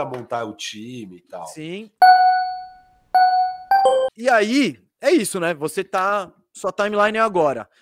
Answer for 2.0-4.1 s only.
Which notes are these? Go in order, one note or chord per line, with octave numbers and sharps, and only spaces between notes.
F#5
F#5
G5
C5